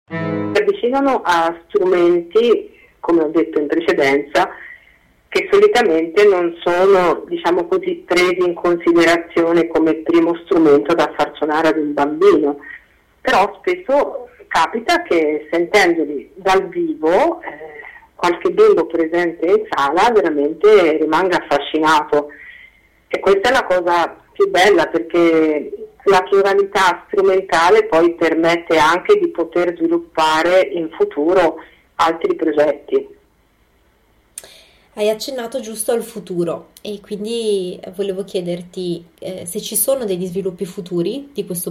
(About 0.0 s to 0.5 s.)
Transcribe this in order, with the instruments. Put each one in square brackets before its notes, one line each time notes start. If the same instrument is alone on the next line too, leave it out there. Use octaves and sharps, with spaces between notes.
[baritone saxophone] G#2 [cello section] E3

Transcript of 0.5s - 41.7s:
avvicinano a strumenti, come ho detto in precedenza, che solitamente non sono diciamo così, presi in considerazione come primo strumento da far suonare ad un bambino, però spesso capita che sentendoli dal vivo eh, qualche bimbo presente in sala veramente rimanga affascinato. E questa è la cosa più bella perché la pluralità strumentale poi permette anche di poter sviluppare in futuro altri progetti. Hai accennato giusto al futuro e quindi volevo chiederti eh, se ci sono degli sviluppi futuri di questo